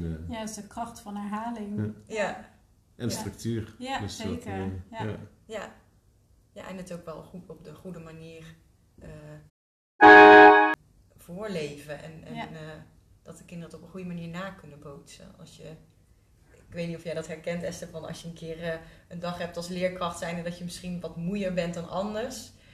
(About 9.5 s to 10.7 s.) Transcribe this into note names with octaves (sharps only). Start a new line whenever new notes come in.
G#3 D#4 F#4 F#5 G#5